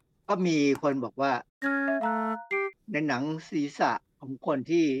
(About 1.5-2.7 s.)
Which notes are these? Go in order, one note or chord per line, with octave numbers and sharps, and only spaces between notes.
C#4 F6 G#6 A#6
E5
A3 F5 A#5 F#6
G4 C7 D7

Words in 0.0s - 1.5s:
ก็มีคนบอกว่า